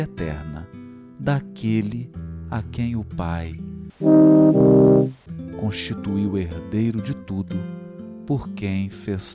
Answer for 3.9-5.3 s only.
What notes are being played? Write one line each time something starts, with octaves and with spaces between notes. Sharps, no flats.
D#3 G3 C4 D#4
C3 D#3 G3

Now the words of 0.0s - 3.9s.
eterna, daquele a quem o Pai